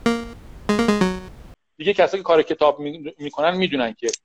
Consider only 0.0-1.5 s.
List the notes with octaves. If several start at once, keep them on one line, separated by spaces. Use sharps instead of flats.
A#3
G#3
A#3
G#3
F#3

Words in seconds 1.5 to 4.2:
دیگه کسایی که کار کتاب می‌کنن می‌دونن که